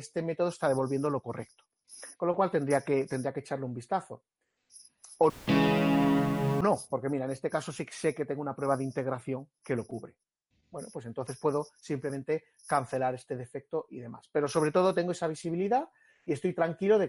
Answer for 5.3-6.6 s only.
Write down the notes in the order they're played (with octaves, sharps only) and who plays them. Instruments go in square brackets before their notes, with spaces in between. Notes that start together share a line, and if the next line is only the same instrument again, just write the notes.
[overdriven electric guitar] C#3 [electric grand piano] E3 G#3 C#4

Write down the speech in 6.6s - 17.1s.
no, porque mira, en este caso sí sé que tengo una prueba de integración que lo cubre. Bueno, pues entonces puedo simplemente cancelar este defecto y demás. Pero sobre todo tengo esa visibilidad y estoy tranquilo de